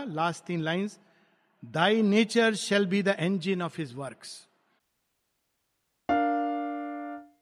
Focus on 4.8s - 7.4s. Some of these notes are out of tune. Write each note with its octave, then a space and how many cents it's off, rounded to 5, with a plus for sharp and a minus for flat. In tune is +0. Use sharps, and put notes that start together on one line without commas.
D4 +0 A#4 +0 F5 +0